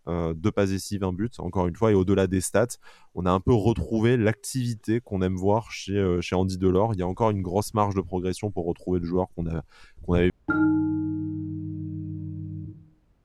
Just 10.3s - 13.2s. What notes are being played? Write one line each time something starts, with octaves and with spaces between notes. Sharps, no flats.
G2 D#3 D#4 F6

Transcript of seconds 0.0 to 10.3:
deux passes décisives, un but, encore une fois, et au-delà des stats, on a un peu retrouvé l'activité qu'on aime voir chez, chez Andy Delors. Il y a encore une grosse marge de progression pour retrouver le joueur qu'on avait